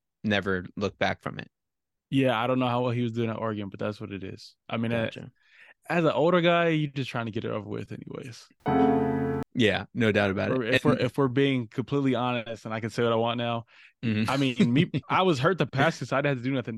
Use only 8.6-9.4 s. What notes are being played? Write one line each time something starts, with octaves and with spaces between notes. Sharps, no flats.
F2 C#3 A3 F#5